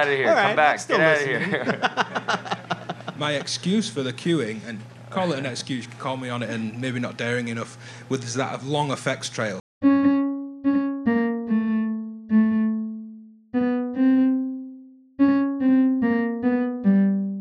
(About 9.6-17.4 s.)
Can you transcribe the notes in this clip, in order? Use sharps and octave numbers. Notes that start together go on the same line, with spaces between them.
C#4
C#4
A#3
A3
A3
B3
C4
C#4
C4
A#3
B3
G3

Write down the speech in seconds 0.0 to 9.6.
out of here. All Come back. Still Get out of listening. here. my excuse for the queuing and call it an excuse, you can call me on it, and maybe not daring enough, was that of long effects trail.